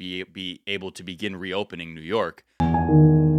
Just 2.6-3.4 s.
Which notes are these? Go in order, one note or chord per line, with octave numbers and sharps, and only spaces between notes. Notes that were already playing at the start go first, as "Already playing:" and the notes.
Already playing: E2 G#5
G#5
D#3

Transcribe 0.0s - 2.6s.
be be able to begin reopening New York.